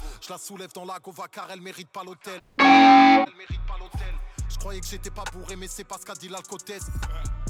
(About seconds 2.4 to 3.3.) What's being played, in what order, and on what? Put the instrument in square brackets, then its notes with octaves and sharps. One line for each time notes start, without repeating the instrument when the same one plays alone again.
[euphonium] C#4 [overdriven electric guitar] C#5 G5